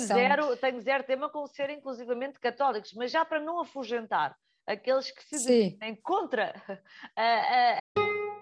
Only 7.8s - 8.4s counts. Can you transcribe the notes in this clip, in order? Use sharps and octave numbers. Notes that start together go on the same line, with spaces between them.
G#4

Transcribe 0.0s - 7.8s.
são... zero, tenho zero tema com ser inclusivamente católicos, mas já para não afugentar aqueles que se dizem contra a, a,